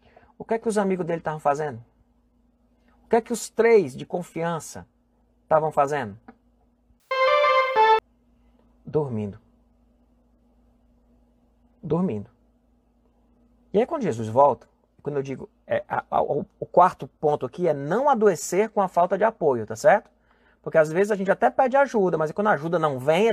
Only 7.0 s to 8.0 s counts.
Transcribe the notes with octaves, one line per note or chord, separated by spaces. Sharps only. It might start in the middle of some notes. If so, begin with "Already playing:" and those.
C5
D5
C5
A4